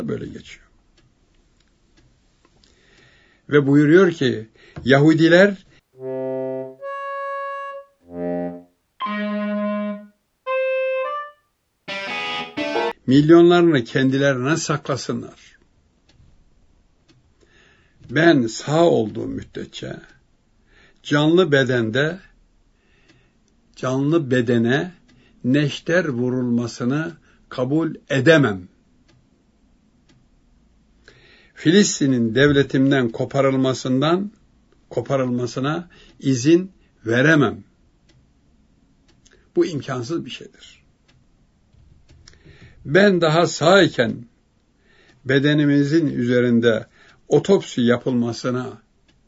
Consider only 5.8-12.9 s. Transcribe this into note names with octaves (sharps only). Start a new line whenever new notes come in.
C3
C#5
F2
G#3 C6
C5
D5
G3
B3 G#4
A3 D4
F4 A#4 G#5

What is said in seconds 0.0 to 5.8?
da böyle geçiyor. Ve buyuruyor ki Yahudiler